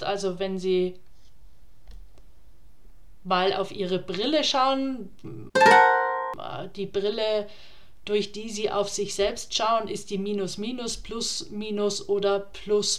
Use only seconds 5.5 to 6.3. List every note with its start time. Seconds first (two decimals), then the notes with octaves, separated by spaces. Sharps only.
5.55 C5
5.60 A5
5.66 A#4
5.71 F#5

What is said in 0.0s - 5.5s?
Also wenn Sie mal auf Ihre Brille schauen,